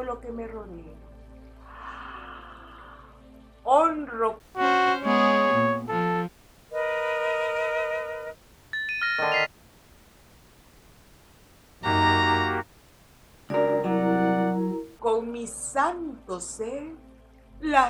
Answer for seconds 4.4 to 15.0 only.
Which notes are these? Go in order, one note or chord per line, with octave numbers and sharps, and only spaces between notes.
C#4 F#4 C5
G#3 B3 G#4 C#5
A#2
F3 A4
A#4 B4 D#5
A6
D#7
F6 A#6
D3 D#3
B6 C7 F7
F#2 A#3 D#4 F#4 G4 A#5
C#2 D4 F#4 A#4 D5
C2 F#3 E4 A#4 D5 F#5 A#5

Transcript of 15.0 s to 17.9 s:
con mi santo ser la